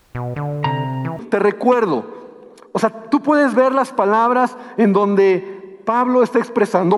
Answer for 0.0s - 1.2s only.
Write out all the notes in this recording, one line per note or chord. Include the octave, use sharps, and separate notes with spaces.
B2
D3
C3 A#5
E3